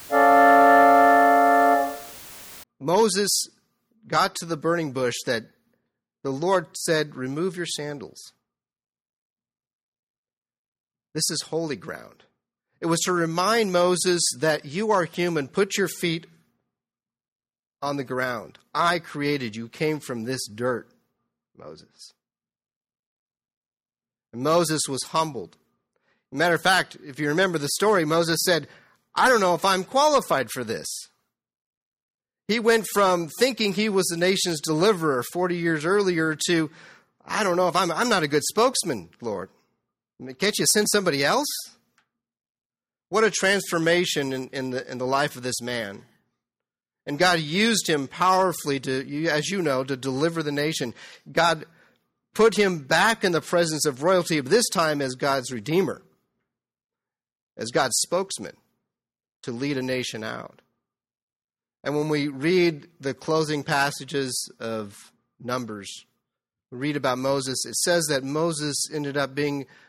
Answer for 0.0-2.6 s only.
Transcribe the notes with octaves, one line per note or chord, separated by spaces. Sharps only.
C#4 A4 D5 F5